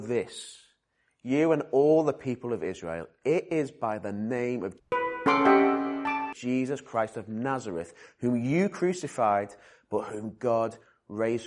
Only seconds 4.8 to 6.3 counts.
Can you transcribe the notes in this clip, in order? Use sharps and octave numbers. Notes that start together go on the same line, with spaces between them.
B4
C#4 A4 F#5 C6 D6
G4 D#5 E5 F#5 G5
A5 D6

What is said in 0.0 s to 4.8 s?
this. You and all the people of Israel, it is by the name of